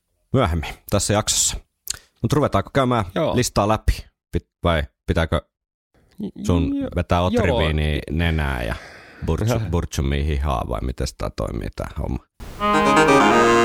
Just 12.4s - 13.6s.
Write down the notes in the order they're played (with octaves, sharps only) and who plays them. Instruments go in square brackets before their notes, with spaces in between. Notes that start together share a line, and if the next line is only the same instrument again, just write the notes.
[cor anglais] G#3
[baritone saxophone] D#3
C#3
D#3
[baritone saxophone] C#3 [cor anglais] G4
[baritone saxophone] G#2 [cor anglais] F4
[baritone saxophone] A#2 [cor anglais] D#4
[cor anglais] F4